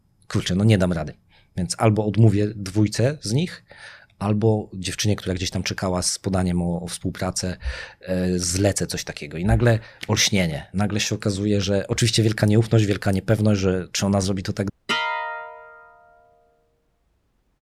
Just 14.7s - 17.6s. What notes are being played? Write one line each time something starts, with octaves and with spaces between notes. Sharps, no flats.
A#4 D#5 F5 B5